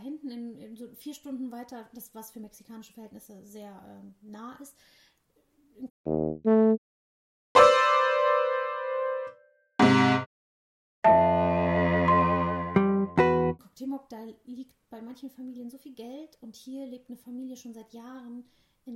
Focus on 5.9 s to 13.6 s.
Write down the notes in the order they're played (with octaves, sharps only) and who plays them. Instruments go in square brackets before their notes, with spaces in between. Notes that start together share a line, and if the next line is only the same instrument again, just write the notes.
[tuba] D#2
A3
[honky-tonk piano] B4 C5 D5 E6
G#2 C3
[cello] F2 [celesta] E5 A5
[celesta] C6
[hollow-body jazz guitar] G3
E2 F#4 B4